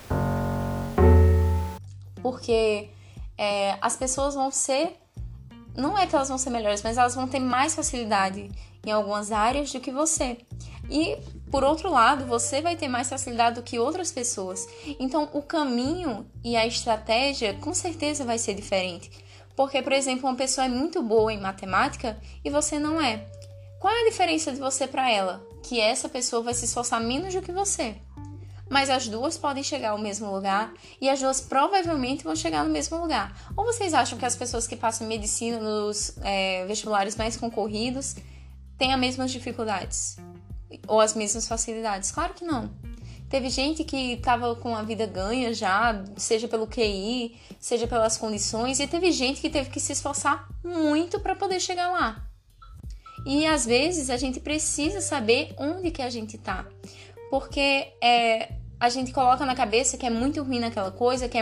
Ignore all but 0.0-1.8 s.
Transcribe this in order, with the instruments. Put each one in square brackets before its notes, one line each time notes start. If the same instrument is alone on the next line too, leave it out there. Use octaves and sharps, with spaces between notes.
[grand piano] F#1
[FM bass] E2 [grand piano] F#3 A4